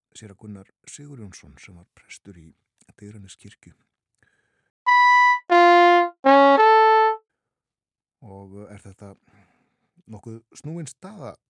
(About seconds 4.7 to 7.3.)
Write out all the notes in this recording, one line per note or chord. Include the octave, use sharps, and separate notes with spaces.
B5
F4
C#4
A4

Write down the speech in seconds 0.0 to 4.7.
sér að Gunnar Sigur Jónsson sem var prestur í Dýranis kirkju